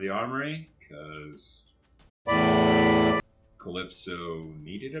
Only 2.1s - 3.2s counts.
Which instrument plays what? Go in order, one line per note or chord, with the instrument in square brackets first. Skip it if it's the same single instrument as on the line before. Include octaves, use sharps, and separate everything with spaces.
[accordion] E2 A2 D5 B5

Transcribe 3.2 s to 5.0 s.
calypso needed a